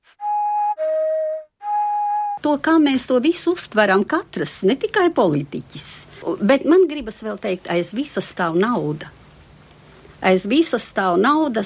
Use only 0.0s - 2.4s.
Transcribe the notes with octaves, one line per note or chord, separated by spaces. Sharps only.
G#5
D#5
G#5